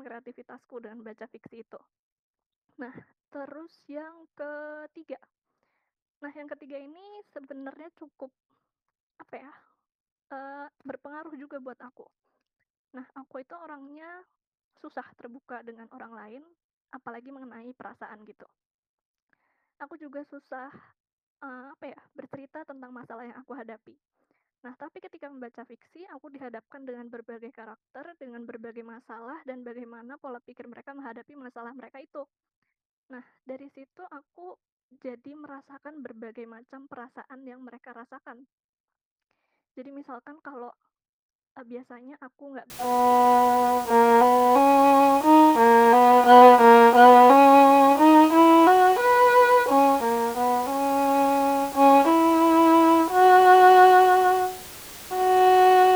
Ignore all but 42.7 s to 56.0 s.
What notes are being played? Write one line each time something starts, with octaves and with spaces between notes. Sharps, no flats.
B3
A#3
B3
C#4
D#4
A#3
B3
B3
A#3
B3
C#4
D#4
E4
F#4
B4
C#4
A#3
B3
C#4
C#4
E4
F#4
F#4